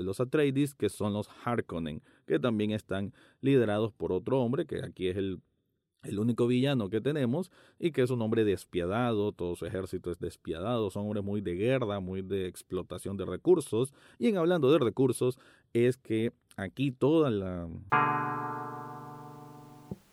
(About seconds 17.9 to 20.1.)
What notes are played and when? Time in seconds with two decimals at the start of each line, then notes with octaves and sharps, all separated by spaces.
17.92 B2 D3 A3 A#3 G#4 A#4